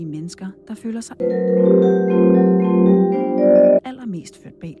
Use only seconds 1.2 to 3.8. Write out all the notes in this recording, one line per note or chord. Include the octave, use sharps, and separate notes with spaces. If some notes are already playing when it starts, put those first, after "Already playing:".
Already playing: F#3 A3 C4 F4 B4 C5
F#3 A#4
A#4
A3 C4 F4
G4
F#3 G4
A3 C4 F4
F#3
A3 C4 F4
G3 G4
B3 D4 F4 C5
G3 D5
D#5
B3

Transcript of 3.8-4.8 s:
allermest ført bag